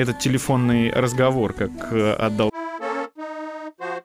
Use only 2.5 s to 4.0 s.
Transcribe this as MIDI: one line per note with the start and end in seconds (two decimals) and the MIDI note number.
2.52 2.78 64
2.80 3.05 58
2.80 3.05 61
2.80 3.05 69
3.18 3.68 63
3.80 3.98 53
3.80 3.98 66
3.80 3.98 72